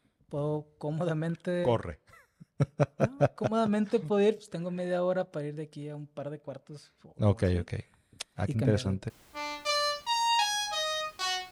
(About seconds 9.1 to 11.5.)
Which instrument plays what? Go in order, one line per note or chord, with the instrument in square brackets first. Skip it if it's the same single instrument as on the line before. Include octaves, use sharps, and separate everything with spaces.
[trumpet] D4
D5
A#5
G#5
D#5
F#4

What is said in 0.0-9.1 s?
puedo cómodamente, Corre. ¿no? cómodamente puedo ir, pues tengo media hora para ir de aquí a un par de cuartos. Ok, así, ok. Ah, qué y cambiar, interesante.